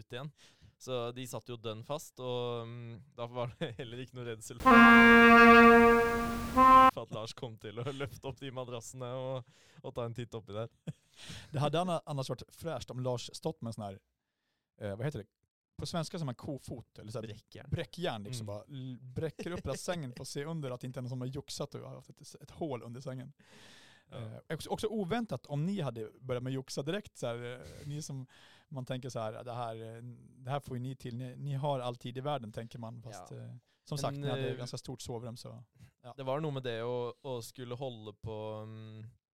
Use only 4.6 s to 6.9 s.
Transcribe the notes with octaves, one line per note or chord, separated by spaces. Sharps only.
C4
A#3
C4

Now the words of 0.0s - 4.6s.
ut igjen. Så de satt jo dønn fast, og mm, da var det heller ikke noe redsel